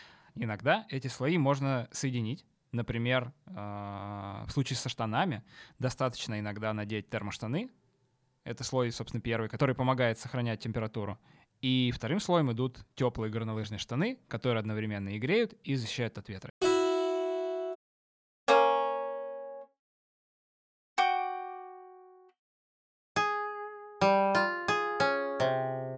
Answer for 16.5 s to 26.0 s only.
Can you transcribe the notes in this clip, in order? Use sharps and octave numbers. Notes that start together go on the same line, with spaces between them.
E4 F#4
A#3 C#4
F#4 G5 D6
G#4
G3
F4
G#4
C#4
C3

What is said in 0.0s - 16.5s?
Иногда эти слои можно соединить. Например, э, в случае со штанами достаточно иногда надеть термоштаны. Это слой, собственно, первый, который помогает сохранять температуру. И вторым слоем идут теплые горнолыжные штаны, которые одновременно и греют, и защищают от ветра.